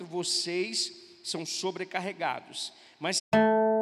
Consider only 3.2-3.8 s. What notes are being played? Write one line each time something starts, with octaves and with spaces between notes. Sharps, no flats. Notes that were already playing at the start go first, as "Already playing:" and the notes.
A3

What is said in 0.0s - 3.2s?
vocês são sobrecarregados, mas